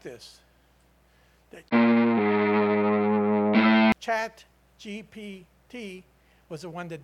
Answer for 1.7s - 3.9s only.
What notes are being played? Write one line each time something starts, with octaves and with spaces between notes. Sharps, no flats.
A#2
G#2
A2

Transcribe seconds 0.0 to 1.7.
this." The